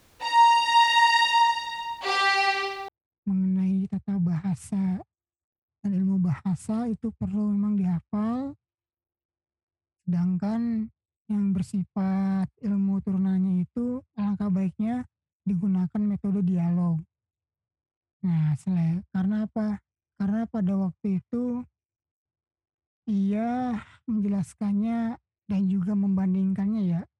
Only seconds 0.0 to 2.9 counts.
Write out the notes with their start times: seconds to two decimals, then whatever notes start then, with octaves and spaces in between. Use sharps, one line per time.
0.22 A#5
2.05 G4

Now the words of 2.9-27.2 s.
mengenai tata bahasa dan ilmu bahasa itu perlu memang dihafal sedangkan yang bersifat ilmu turunannya itu alangkah baiknya digunakan metode dialog. Nah, sele, karena apa? Karena pada waktu itu ia menjelaskannya dan juga membandingkannya ya